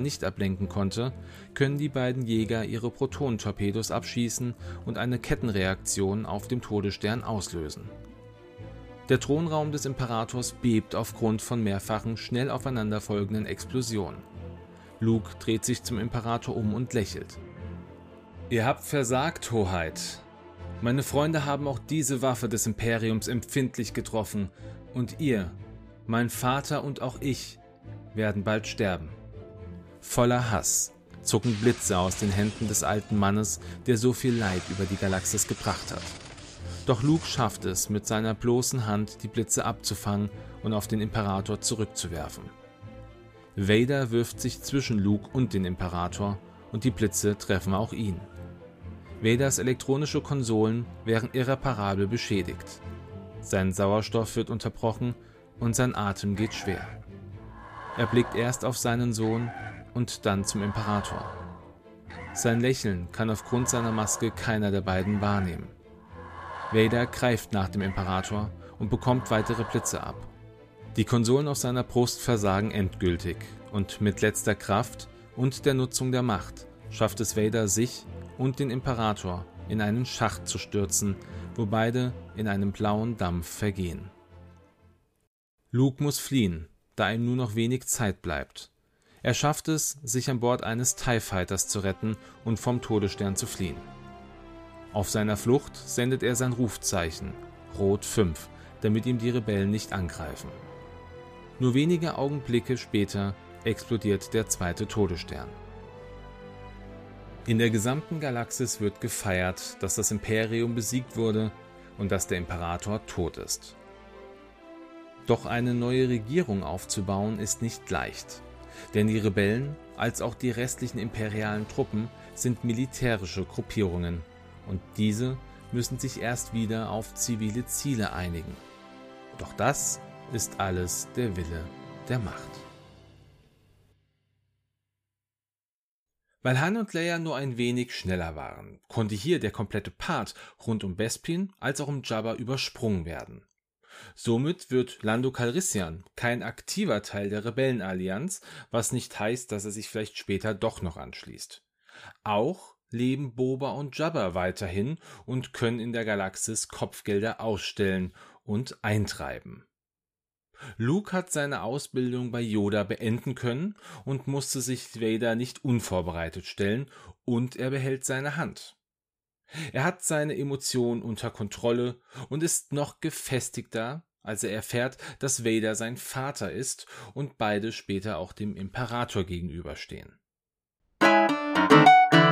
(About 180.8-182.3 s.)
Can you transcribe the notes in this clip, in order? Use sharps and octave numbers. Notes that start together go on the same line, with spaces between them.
G#3 E4 C#5 E5 G#5
D4
F#2 C#4 D#4
D3 D#3 A3 C4 D4 D#4
F#5
D3 E3 E4 D5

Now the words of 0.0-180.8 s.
nicht ablenken konnte, können die beiden Jäger ihre Protonentorpedos abschießen und eine Kettenreaktion auf dem Todesstern auslösen. Der Thronraum des Imperators bebt aufgrund von mehrfachen, schnell aufeinanderfolgenden Explosionen. Luke dreht sich zum Imperator um und lächelt. Ihr habt versagt, Hoheit, meine Freunde haben auch diese Waffe des Imperiums empfindlich getroffen, und ihr, mein Vater und auch ich, werden bald sterben. Voller Hass zucken Blitze aus den Händen des alten Mannes, der so viel Leid über die Galaxis gebracht hat. Doch Luke schafft es, mit seiner bloßen Hand die Blitze abzufangen und auf den Imperator zurückzuwerfen. Vader wirft sich zwischen Luke und den Imperator und die Blitze treffen auch ihn. Vaders elektronische Konsolen wären irreparabel beschädigt. Sein Sauerstoff wird unterbrochen und sein Atem geht schwer. Er blickt erst auf seinen Sohn und dann zum Imperator. Sein Lächeln kann aufgrund seiner Maske keiner der beiden wahrnehmen. Vader greift nach dem Imperator und bekommt weitere Blitze ab. Die Konsolen auf seiner Brust versagen endgültig und mit letzter Kraft und der Nutzung der Macht schafft es Vader, sich und den Imperator in einen Schacht zu stürzen, wo beide in einem blauen Dampf vergehen. Luke muss fliehen, da ihm nur noch wenig Zeit bleibt. Er schafft es, sich an Bord eines TIE Fighters zu retten und vom Todesstern zu fliehen. Auf seiner Flucht sendet er sein Rufzeichen, Rot 5, damit ihm die Rebellen nicht angreifen. Nur wenige Augenblicke später explodiert der zweite Todesstern. In der gesamten Galaxis wird gefeiert, dass das Imperium besiegt wurde und dass der Imperator tot ist. Doch eine neue Regierung aufzubauen ist nicht leicht, denn die Rebellen als auch die restlichen imperialen Truppen sind militärische Gruppierungen und diese müssen sich erst wieder auf zivile Ziele einigen. Doch das ist alles der Wille der Macht. Weil Han und Leia nur ein wenig schneller waren, konnte hier der komplette Part rund um Bespin als auch um Jabba übersprungen werden. Somit wird Lando Calrissian kein aktiver Teil der Rebellenallianz, was nicht heißt, dass er sich vielleicht später doch noch anschließt. Auch leben Boba und Jabba weiterhin und können in der Galaxis Kopfgelder ausstellen und eintreiben. Luke hat seine Ausbildung bei Yoda beenden können und musste sich Vader nicht unvorbereitet stellen und er behält seine Hand. Er hat seine Emotionen unter Kontrolle und ist noch gefestigter, als er erfährt, dass Vader sein Vater ist und beide später auch dem Imperator gegenüberstehen.